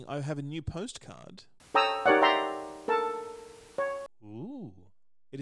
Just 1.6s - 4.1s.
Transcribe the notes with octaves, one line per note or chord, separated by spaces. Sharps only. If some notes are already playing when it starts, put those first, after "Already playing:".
A4 C#5 G5 A#5 D#6 E6
D#4 G4 A#4 C#5 D5 F#5
D5 E5 F#5 G5 A#5 C6
A4 A#4 A5
C#5